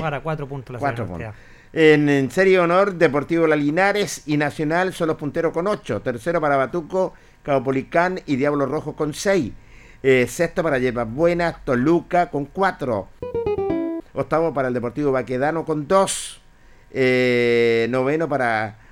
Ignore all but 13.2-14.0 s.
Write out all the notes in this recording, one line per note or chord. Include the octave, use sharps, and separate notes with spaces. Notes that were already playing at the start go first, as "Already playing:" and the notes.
B4
A#4
G#4
G4
C#4 E4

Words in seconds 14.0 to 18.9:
Octavo para el Deportivo Baquedano con dos. Eh, noveno para